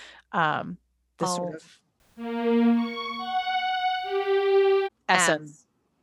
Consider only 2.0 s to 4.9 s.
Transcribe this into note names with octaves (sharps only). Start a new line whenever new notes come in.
A#3
C#6
F#5
G4